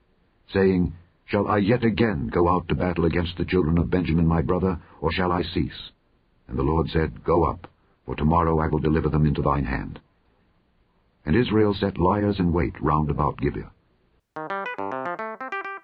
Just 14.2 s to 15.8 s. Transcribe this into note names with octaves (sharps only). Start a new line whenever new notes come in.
D#3
G3
B4
G2
C3
F3
A3
C4
G4
G4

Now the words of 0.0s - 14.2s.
saying, Shall I yet again go out to battle against the children of Benjamin my brother, or shall I cease? And the Lord said, Go up, for tomorrow I will deliver them into thine hand. And Israel set liers in wait round about Gibeah.